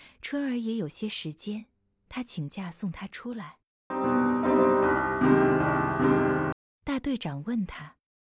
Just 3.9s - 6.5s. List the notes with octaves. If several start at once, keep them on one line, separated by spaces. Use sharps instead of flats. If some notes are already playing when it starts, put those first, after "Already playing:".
Already playing: G3 C4 D#4
B2
G3 C4 D#4
C2
C3 D#3 G#3
C2
C3 D#3 G#3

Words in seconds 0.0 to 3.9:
春儿也有些时间，他请假送他出来。